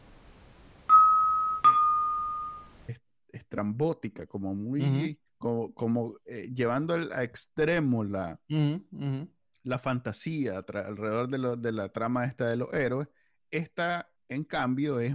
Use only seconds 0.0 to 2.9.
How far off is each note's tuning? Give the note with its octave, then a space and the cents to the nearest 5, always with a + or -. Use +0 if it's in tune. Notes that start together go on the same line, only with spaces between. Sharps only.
D#6 +40
D#6 -25